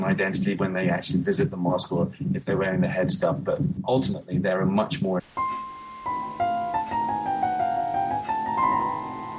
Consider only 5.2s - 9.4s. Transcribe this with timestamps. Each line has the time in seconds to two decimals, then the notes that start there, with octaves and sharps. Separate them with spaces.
5.37 C6
6.06 B5
6.40 F5
6.74 A5
6.91 A#5
7.09 G#5
7.26 G5
7.43 F#5
7.60 F5
7.77 F5
7.94 G5
8.11 G#5
8.29 A5
8.46 A#5
8.57 C6
8.63 B5
8.72 A#5
8.80 B5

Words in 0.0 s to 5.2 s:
identity when they actually visit the mosque or if they're wearing the headscarf. But ultimately, they're a much more